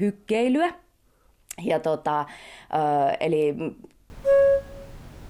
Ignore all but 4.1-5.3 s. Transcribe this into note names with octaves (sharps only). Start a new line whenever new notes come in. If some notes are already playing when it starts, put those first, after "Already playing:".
C#5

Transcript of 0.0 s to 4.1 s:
hykkeilyä. Ja tota, eli